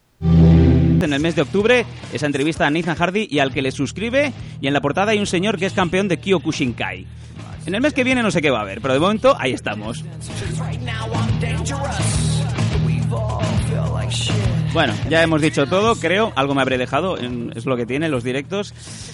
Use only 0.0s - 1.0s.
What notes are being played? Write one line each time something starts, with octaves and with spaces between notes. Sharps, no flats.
E2 C3 E3 G4